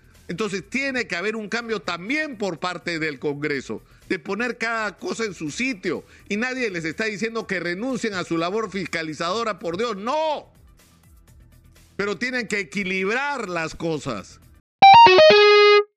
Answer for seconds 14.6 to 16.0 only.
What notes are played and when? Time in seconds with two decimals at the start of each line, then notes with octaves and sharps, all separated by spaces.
14.83 G5
14.95 A#5
15.06 F#4
15.18 D#5
15.30 G#4